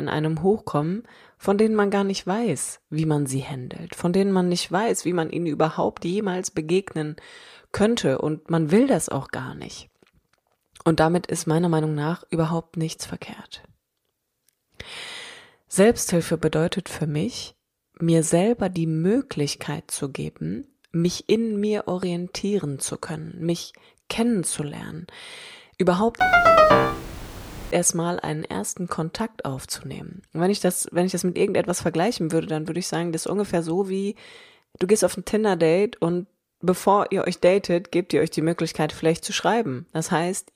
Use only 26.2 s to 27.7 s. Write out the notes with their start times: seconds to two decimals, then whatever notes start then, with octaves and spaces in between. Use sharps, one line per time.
26.21 F#5
26.33 F5
26.45 E5
26.57 D#5
26.70 C2 D5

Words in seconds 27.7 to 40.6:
erstmal einen ersten Kontakt aufzunehmen. Wenn ich das, wenn ich das mit irgendetwas vergleichen würde, dann würde ich sagen, das ist ungefähr so wie, du gehst auf ein Tinder-Date und bevor ihr euch datet, gebt ihr euch die Möglichkeit vielleicht zu schreiben. Das heißt,